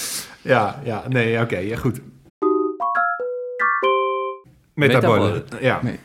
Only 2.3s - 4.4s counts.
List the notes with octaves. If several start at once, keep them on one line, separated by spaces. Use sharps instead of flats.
D#4 F#4 G4 D#6
F5 B5 C#6
F5 E6 F6 G#6
B4
C#6 D6 F6 G6 A6 B6
G4 C5 C6 D7 G7